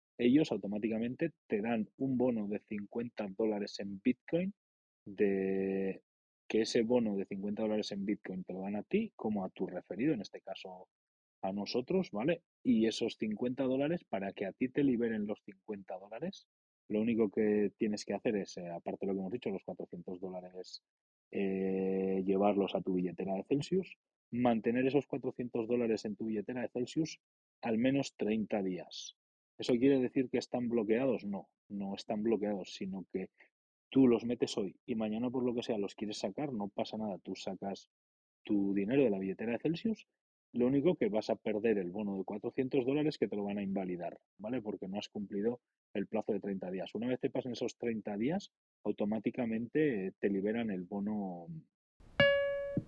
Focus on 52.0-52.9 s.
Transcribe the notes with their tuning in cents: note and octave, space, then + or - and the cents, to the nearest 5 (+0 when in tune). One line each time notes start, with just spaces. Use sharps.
C#5 +25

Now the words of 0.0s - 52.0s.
ellos automáticamente te dan un bono de 50 dólares en Bitcoin, de que ese bono de 50 dólares en Bitcoin te lo dan a ti como a tu referido, en este caso a nosotros, ¿vale? Y esos 50 dólares, para que a ti te liberen los 50 dólares, lo único que tienes que hacer es, eh, aparte de lo que hemos dicho, los 400 dólares, eh, llevarlos a tu billetera de Celsius, mantener esos 400 dólares en tu billetera de Celsius al menos 30 días. ¿Eso quiere decir que están bloqueados? No, no están bloqueados, sino que tú los metes hoy y mañana por lo que sea los quieres sacar, no pasa nada, tú sacas tu dinero de la billetera de Celsius, lo único que vas a perder el bono de 400 dólares que te lo van a invalidar, ¿vale? Porque no has cumplido el plazo de 30 días. Una vez te pasen esos 30 días, automáticamente te liberan el bono